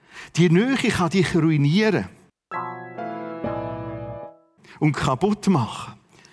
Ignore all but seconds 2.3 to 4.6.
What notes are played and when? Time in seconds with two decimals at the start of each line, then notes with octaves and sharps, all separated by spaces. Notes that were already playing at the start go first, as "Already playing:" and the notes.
2.51 B2 F3 F#3 E6 G#6 B6
2.98 E3 A3 B4 F5
3.44 B1 A2 A3 D5 D#5 G#5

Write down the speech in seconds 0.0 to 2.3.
Die Nähe kann dich ruinieren